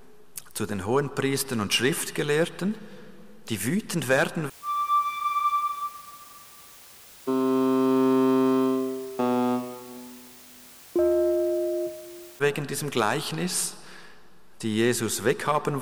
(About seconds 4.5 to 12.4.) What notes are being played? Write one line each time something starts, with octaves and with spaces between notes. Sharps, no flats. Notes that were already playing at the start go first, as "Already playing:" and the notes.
D6
C3
B2
F4 D#5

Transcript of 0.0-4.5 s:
Zu den Hohenpriestern und Schriftgelehrten, die wütend werden